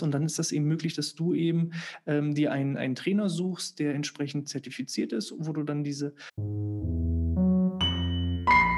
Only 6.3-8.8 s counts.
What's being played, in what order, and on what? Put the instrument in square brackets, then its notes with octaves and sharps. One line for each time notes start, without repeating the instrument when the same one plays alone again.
[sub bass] G#2
E2
F#3
[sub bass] F2 [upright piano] F#7
[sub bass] A#1 [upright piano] B5 C7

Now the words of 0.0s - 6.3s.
Und dann ist das eben möglich, dass du eben ähm, dir einen, einen Trainer suchst, der entsprechend zertifiziert ist, wo du dann diese